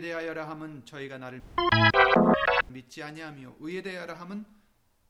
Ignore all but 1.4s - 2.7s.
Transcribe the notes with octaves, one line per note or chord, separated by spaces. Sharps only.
F4 C6
A2 E5 G#5 B5 G#6
G4 B4 C5 E5 F#5 G5
F3 G#3 A3 B3
C#5 D#5
B4 C#5 E5 F#5 A5